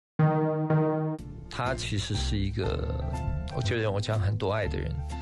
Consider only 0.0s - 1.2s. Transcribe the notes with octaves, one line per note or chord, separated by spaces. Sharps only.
D#3
D#3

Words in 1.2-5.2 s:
他其实是一个，我觉得我讲很多爱的人。